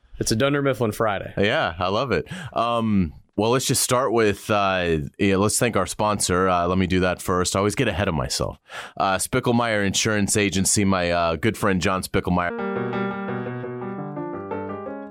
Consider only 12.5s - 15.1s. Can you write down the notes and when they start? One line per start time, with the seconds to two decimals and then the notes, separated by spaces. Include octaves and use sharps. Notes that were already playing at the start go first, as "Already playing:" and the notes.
Already playing: A#3
12.58 G3
12.76 B2
12.93 G3
13.11 G3
13.28 B2
13.46 B2
13.63 B2
13.81 G3
13.98 D3
14.16 F3 D4
14.33 G2 G4
14.51 G2 A4
14.69 G#3 G4
14.86 G#3 C#4